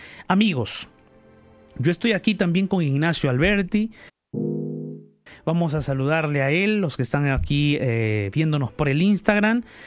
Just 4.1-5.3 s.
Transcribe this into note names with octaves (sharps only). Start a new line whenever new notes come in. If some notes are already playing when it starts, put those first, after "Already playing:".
D#3 G#3 B3 F4 A#4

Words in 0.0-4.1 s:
Amigos, yo estoy aquí también con Ignacio Alberti.